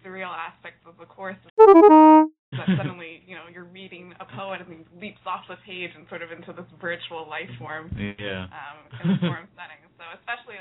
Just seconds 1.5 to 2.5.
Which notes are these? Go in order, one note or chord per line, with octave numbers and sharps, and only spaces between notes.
A4
G4
E4
G#4
D#4